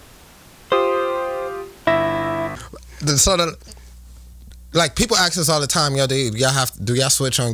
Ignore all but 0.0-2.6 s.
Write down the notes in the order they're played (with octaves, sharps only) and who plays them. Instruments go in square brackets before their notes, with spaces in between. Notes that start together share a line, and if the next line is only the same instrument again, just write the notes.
[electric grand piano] F4 G4 D#6 [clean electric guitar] C5
[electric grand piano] G1 E5 A#6 [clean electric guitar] E4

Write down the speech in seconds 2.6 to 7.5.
So the sort of like people ask us all the time, yo, do y'all have do y'all switch on